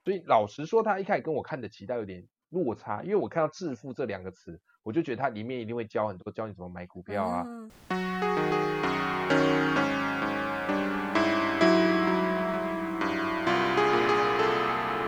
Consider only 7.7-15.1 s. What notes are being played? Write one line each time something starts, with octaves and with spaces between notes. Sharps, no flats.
F#3 F#4
G#4
D#3
G#4
F#2 F#4
D#3 C#4
G#2 C#4
G#2
G3 D4
G#2 E4
F#3 E4
F#3
F#3
G2
C2 F4
G#4
A#2
G#4
C2 A4